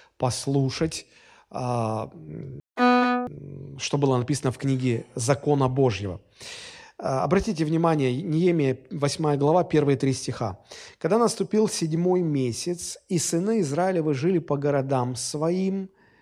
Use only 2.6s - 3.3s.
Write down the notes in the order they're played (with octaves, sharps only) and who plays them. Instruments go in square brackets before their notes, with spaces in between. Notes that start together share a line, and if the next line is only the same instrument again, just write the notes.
[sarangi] B3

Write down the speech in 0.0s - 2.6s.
послушать, а,